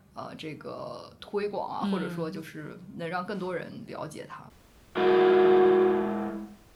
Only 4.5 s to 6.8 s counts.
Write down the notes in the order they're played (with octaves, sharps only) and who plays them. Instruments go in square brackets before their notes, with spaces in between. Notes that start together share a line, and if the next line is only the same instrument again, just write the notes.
[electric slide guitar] G#3 E4 A#4 [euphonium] F#4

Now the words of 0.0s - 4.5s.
呃这个推广啊，或者说就是能让更多人了解它。